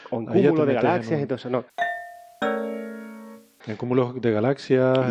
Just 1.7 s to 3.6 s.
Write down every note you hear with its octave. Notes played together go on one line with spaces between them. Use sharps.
E5 F5
A3 C#4 A#4 C#5 D5 E6